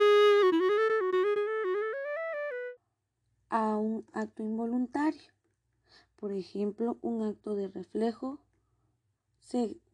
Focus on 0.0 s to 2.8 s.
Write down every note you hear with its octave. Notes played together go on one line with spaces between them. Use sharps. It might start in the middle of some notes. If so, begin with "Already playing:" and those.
Already playing: G#4
F#4
E4
F#4
G#4
A4
A4
F#4
F#4
G#4
G#4
A4
F#4
G#4
A4
C#5
D5
E5
D5
B4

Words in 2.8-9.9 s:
a un acto involuntario. Por ejemplo, un acto de reflejo se